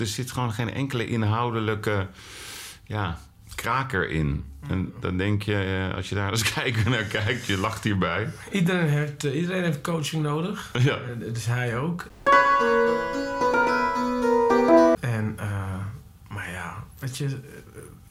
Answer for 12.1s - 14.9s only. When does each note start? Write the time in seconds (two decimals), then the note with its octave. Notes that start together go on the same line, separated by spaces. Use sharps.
12.26 C#5
12.32 C#4 B4
12.60 A#3
12.87 E3
13.13 C#4
13.41 B3 B4
13.53 A#4
13.67 E4 B4
13.95 B3
14.22 A#4
14.50 B3 G4
14.68 E4
14.77 F#4